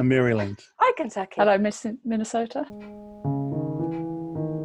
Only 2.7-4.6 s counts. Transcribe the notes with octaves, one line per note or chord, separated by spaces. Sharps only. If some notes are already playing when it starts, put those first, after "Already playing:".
Already playing: G#3
C#3
D#3
E3
D#3